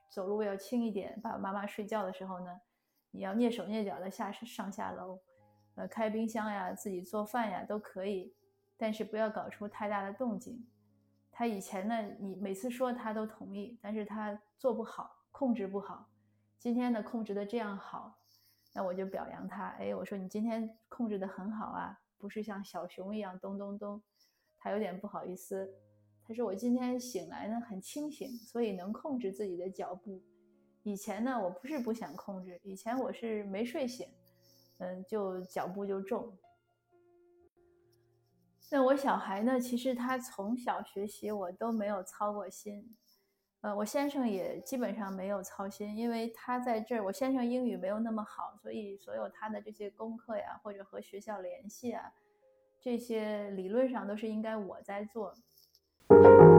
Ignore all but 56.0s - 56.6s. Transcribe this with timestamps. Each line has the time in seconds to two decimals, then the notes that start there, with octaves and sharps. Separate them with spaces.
56.10 G2 G#4 A#4
56.25 A#4 C5
56.39 E3 F#4 G#4